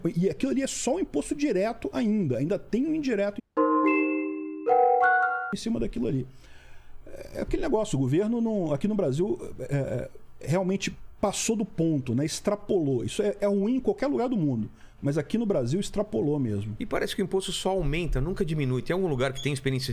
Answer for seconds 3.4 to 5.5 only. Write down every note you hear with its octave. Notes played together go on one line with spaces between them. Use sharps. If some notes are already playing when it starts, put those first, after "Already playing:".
D#4 A#4 C5 C6
D#4 G4 C7 E7
A#4 B4 F#5 G5
F#5 C#6 F6 F#6
F6